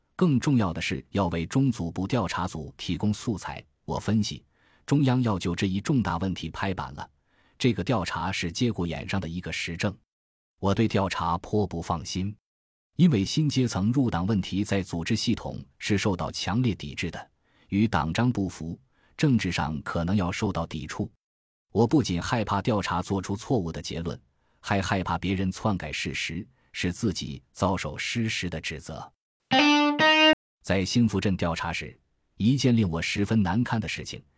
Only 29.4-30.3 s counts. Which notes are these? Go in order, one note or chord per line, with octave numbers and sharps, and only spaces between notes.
C4
D4
D#4